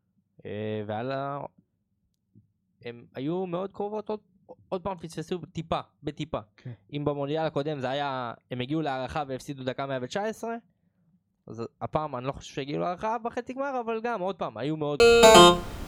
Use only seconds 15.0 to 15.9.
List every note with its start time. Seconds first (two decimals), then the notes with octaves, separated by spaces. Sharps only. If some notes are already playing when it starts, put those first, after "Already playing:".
Already playing: A#3
15.23 A3
15.35 F3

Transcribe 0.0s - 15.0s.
אה, והיה לה... הם היו מאוד קרובות עוד, עוד פעם פספסו טיפה, בטיפה. כן. אם במונדיאל הקודם זה היה, הם הגיעו להערכה והפסידו דקה 119, אז הפעם אני לא חושב שהגיעו להערכה בחצי גמר, אבל גם עוד פעם היו מאוד